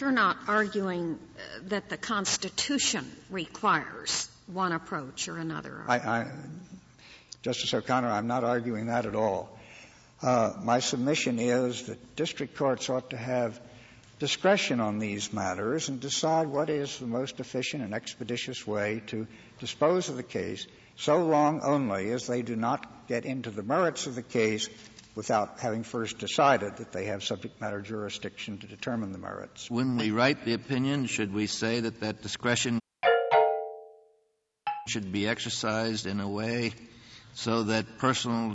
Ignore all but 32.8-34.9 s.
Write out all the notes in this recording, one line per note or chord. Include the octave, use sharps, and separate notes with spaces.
A#4 C5 C#5 F5 F#5
A4 D#5 F5 G5 A#5
G#5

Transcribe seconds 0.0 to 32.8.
you're not arguing uh, that the Constitution requires one approach or another. I, I, Justice O'Connor, I'm not arguing that at all. Uh, my submission is that district courts ought to have discretion on these matters and decide what is the most efficient and expeditious way to dispose of the case, so long only as they do not get into the merits of the case without having first decided that they have subject matter jurisdiction to determine the merits. When we write the opinion, should we say that that discretion